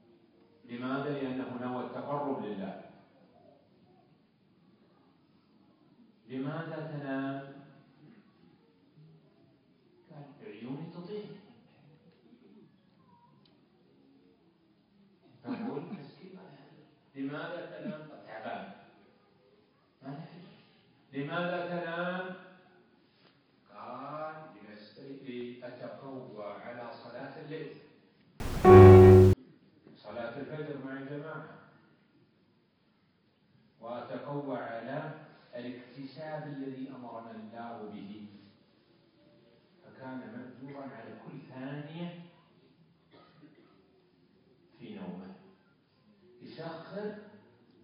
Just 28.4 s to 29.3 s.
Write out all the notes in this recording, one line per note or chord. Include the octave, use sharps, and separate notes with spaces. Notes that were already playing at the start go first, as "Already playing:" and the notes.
G2 F#4